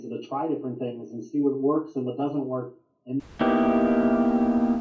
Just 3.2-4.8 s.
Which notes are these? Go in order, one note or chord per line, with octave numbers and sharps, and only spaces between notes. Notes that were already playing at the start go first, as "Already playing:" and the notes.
A#3 B3 D#4 E4 G4